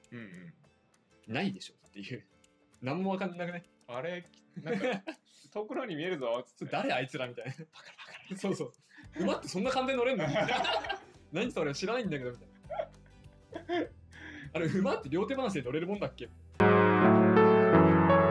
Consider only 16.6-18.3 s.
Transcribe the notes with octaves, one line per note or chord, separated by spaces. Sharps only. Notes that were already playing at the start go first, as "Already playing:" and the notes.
Already playing: G#2 F#3 G#4
A2 F#3
A4
F#2 E3
C#5